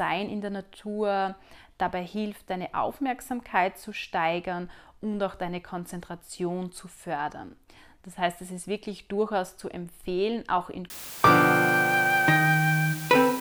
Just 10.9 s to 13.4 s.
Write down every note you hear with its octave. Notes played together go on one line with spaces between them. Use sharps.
B2 D3 F3 G5 D6
D#3 A#6
C4 A4 B4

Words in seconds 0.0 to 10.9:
Sein in der Natur dabei hilft, deine Aufmerksamkeit zu steigern und auch deine Konzentration zu fördern. Das heißt, es ist wirklich durchaus zu empfehlen, auch in